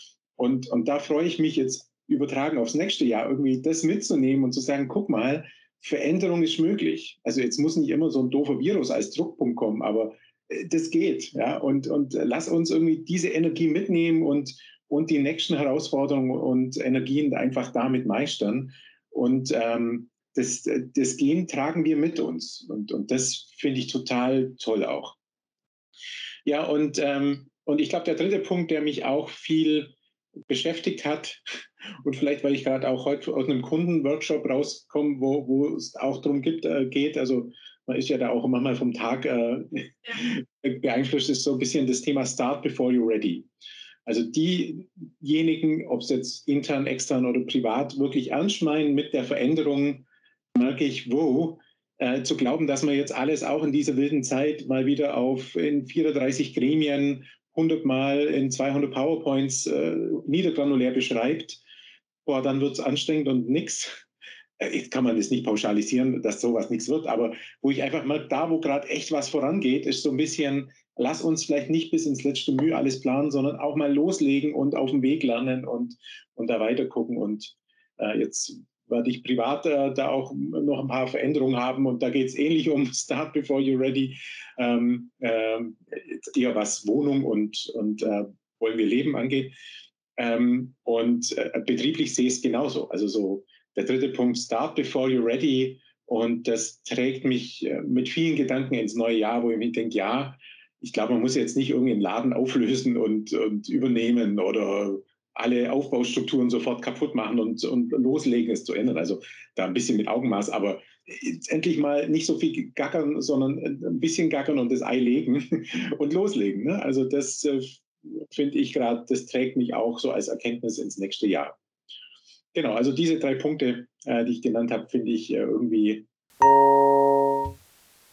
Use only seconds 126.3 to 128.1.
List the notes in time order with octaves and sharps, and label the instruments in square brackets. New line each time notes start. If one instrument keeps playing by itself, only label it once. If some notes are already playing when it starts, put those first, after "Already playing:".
[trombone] C#3 [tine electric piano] A#5